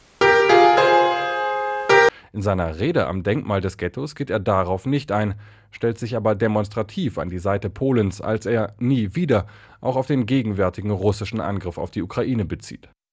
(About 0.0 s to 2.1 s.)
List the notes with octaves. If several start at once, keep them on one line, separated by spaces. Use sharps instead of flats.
G4 A#4
F4 G#4
G#4 C5
G4 A#4